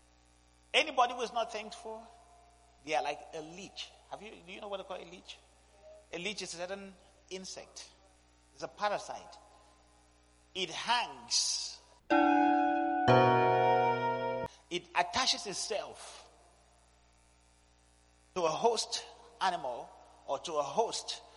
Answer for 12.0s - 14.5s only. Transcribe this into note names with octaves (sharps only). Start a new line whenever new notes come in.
D4 E4 D5 F#5 G#5
B2 A#4 C5 E5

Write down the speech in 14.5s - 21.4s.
it attaches itself to a host animal or to a host.